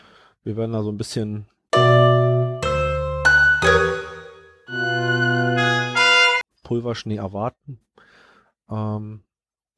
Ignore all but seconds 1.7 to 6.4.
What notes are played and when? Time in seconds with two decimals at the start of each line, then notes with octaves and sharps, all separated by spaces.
1.73 B2 F#4 D5 E5
2.63 D2 C5 E6
3.25 F#6
3.62 E2 G4 A#4 B4 C#5 D#6
4.70 B2 F4 F#6
5.57 G#4
5.96 B4 F5